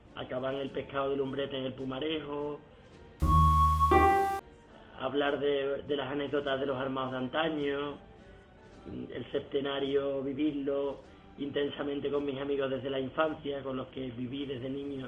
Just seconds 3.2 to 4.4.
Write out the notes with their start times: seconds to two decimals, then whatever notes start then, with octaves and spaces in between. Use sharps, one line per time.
3.22 D#2 C#6
3.91 G4